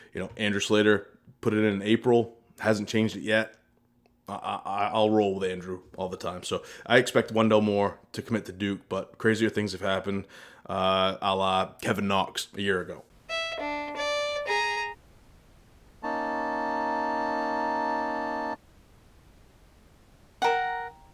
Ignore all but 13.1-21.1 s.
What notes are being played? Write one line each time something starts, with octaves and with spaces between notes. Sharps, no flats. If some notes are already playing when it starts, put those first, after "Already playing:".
E5
D4
D5
G#4 A#5
A#3 C#4 D#4 A5
A#4 F#5 G5 A#5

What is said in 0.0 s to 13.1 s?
You know, Andrew Slater put it in April, hasn't changed it yet. I, will roll with Andrew all the time. So I expect Wendell Moore to commit to Duke, but crazier things have happened, uh, a la Kevin Knox a year ago.